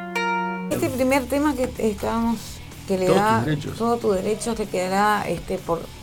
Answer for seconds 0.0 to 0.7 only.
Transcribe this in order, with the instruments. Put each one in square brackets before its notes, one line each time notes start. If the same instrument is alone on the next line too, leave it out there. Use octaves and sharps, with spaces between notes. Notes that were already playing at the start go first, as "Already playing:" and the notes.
Already playing: [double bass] F#3 [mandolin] F4
[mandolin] A#4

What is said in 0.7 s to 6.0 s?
este primer tema que estábamos, que le Todos da tus derechos. todos tus derechos, te quedará este por